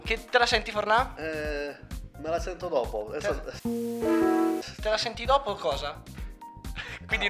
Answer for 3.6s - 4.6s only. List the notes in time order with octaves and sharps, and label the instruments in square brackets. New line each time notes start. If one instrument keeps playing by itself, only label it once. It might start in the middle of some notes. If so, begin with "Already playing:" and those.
[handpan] A#3
[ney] E4 [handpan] A4 D#5
[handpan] F#4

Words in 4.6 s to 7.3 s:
Te la senti dopo o cosa? Quindi